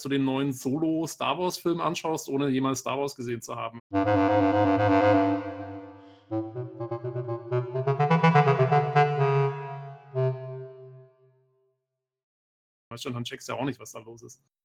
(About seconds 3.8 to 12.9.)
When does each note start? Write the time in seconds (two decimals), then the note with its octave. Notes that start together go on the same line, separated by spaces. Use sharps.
3.93 G2
4.05 G#2
4.16 G2
4.29 G#2
4.40 G2
4.52 G#2
4.65 G2
4.77 G#2
4.89 G2
5.01 G#2
5.13 G2
6.31 A2
6.55 B2
6.80 A#2
6.91 A#2
7.04 B2
7.15 B2
7.28 A#2
7.51 B2
7.74 C3
7.86 C#3
7.99 D3
8.10 E3
8.23 E3
8.34 D3
8.46 C#3
8.58 C3
8.71 D3
8.95 D3
9.18 C#3
10.14 C3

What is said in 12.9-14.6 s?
Weißt du, dann checkst du ja auch nicht, was da los ist.